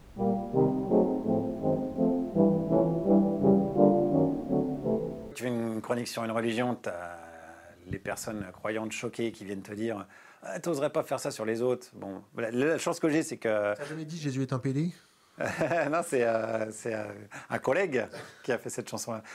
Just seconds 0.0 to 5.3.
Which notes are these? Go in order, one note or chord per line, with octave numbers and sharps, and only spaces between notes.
A#2 G3 A#3
C3 D#3 G3
F#3 A3 C4 D#4 G#4
A2 F3 A3 C4
F#2 D#3 G#3 C4
F3 A3 C4
G2 E3 G3
C3 E3 A3 C#4 F4
G2 E3 G3
F#2 C#3 E3 G3
D3 G3 A#3 D4 F4
F#2 D#3 F#3 A#3 C#4
D3 F#3 A3 C4
C3 E3 A3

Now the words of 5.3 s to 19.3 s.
que tu fais une chronique sur une religion, tu as les personnes croyantes choquées qui viennent te dire ah, T'oserais pas faire ça sur les autres. Bon, la, la chance que j'ai, c'est que. T'as jamais dit Jésus est un pédé non, c'est euh, euh, un collègue qui a fait cette chanson-là.